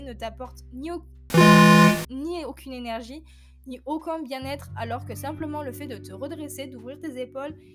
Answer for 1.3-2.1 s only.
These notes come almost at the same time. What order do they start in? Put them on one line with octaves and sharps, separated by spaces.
E3 F4 G#3